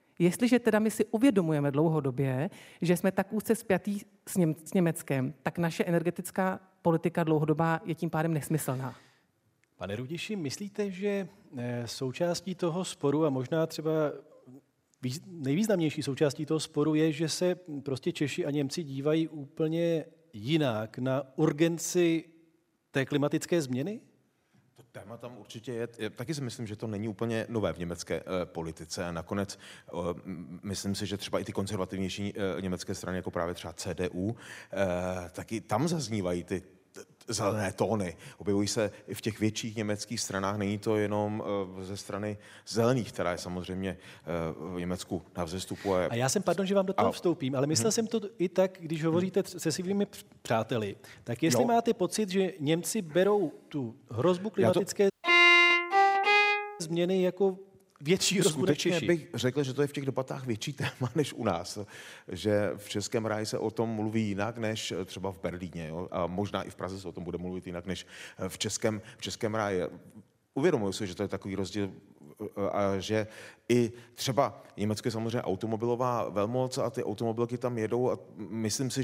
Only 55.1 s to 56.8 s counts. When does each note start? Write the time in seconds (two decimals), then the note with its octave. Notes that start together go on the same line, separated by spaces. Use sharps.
55.26 F4
55.92 G4
56.25 G#4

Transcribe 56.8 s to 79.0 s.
změny jako větší Skutečně bych řekl, že to je v těch debatách větší téma než u nás. Že v Českém ráji se o tom mluví jinak než třeba v Berlíně. Jo? A možná i v Praze se o tom bude mluvit jinak než v Českém, v Českém ráji. Uvědomuji si, že to je takový rozdíl a že i třeba Německo je samozřejmě automobilová velmoc a ty automobilky tam jedou a myslím si,